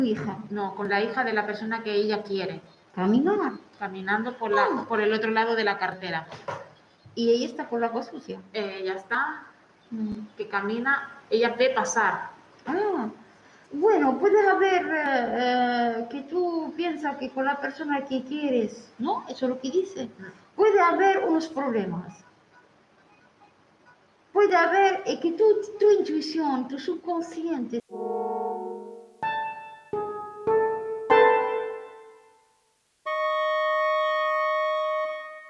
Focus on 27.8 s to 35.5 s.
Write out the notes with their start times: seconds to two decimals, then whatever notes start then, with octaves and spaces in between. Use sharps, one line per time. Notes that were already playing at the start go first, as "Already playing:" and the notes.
27.92 G#3 A#3 F#4 A4 A#4
29.23 A5
29.93 G#4
30.47 A4
31.10 A4 B4 G5 A5 C6
33.06 D#5 C#6